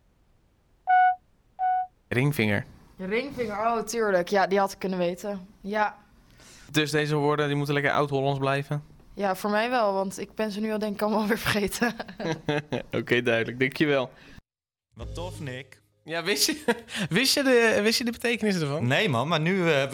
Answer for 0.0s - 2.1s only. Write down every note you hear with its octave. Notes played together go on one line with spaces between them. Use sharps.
F#5
F#5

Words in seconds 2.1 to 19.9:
ringvinger. Je ringvinger, oh tuurlijk. Ja, die had ik kunnen weten. Ja, Dus deze woorden die moeten lekker oud-Hollands blijven. ja voor mij wel, want ik ben ze nu al denk ik allemaal weer vergeten. Oké, duidelijk. Dankjewel. Wat tof, Nick. Ja, wist je, wist je, de, wist je de betekenis ervan? Nee man, maar nu eh, heb